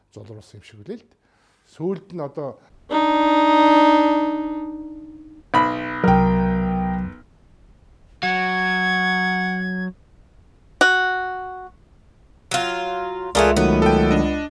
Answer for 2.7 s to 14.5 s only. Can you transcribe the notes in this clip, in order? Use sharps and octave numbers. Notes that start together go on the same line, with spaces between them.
D4 D#4
B1 B5
C2 F#3 A#4 G5
F#3 F#5 G#6
F#4
F#3 F4
C#2 E3 A3 F4 G#4 A#4 D5
D#3 F#3 A3 B3
A4 G5
D4 D#5